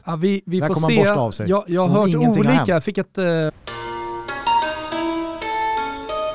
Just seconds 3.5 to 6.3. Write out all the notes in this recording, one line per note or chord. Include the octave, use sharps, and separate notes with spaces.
A#2
C#4
A#5
D#4
E4
A4
C#4
D#5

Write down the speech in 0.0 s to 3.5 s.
Ja, vi vi får se. Av sig, jag, jag har hört olika, jag fick ett eh,